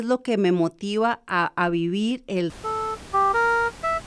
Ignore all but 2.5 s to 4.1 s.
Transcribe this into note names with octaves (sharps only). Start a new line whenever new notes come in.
A4
G4
A#4
E5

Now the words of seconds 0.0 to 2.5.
lo que me motiva a, vivir el